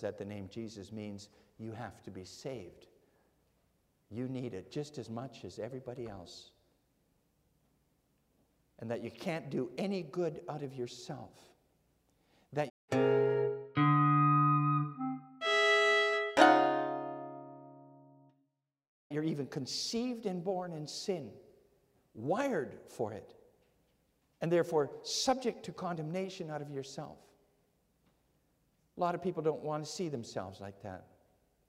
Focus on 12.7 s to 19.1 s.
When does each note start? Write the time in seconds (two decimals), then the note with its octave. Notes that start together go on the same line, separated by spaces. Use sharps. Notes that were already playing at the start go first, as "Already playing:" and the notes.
12.92 C3 G#4 A#4
13.77 D3 D#6
14.96 C4
15.43 G#4 E5
16.37 C#3 D#4 F4 F#5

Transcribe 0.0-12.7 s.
that the name Jesus means you have to be saved. You need it just as much as everybody else. And that you can't do any good out of yourself. That